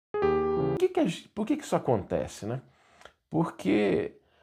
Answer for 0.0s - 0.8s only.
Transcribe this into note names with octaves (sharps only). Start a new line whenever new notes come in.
G#4
D#2 G4
C#3 E3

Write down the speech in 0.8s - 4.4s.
que, que, por que, que isso acontece? Né? Porque